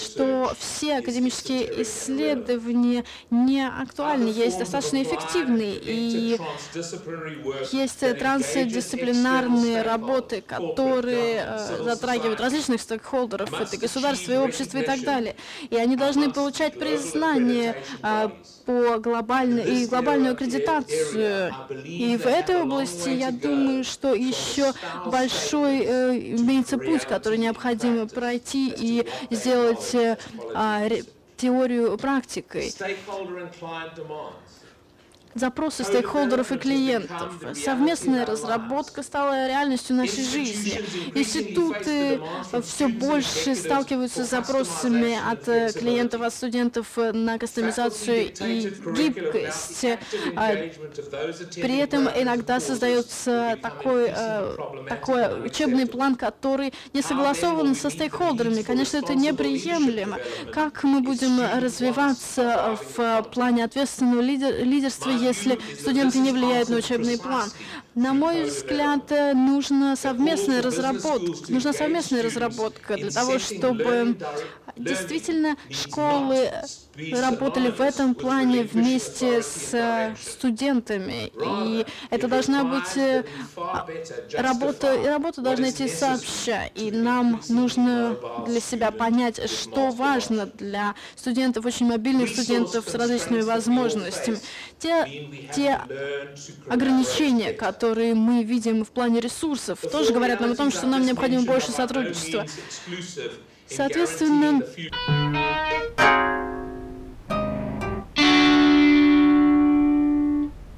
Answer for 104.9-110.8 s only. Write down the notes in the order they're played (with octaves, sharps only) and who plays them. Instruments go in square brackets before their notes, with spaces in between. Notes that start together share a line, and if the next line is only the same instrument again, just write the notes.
[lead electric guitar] B4
[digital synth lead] D3
[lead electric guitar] D#4
[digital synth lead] A#4
[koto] C4 D#4 F4 F#4 G#4 C#5
[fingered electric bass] D#2 C3 G#3 [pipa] G4 D#5
[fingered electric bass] B1 G#2 G#3 [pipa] G4
[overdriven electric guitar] D4 F#4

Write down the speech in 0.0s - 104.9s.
что все академические исследования не актуальны, есть достаточно эффективные, и есть трансдисциплинарные работы, которые э, затрагивают различных стейкхолдеров, это государство и общество и так далее, и они должны получать признание э, по глобальной и глобальную аккредитацию. И в этой области я думаю, что еще большой э, имеется путь, который необходимо пройти и сделать э, э, теорию практикой. Запросы стейкхолдеров и клиентов. Совместная разработка стала реальностью нашей жизни. Институты все больше сталкиваются с запросами от э, клиентов, от студентов на кастомизацию и гибкость. А, при этом иногда создается такой, э, такой учебный план, который не согласован со стейкхолдерами. Конечно, это неприемлемо. Как мы будем развиваться в плане ответственного лидерства, если студенты не влияют на учебный план. На мой взгляд, нужна совместная разработка. Нужна совместная разработка для того, чтобы действительно школы работали в этом плане вместе с студентами. И это должна быть э, работа, работа должна идти сообща. И нам нужно для себя понять, что важно для студентов, очень мобильных студентов с различными возможностями. Те, те ограничения, которые мы видим в плане ресурсов, тоже говорят нам о том, что нам необходимо больше сотрудничества. Соответственно,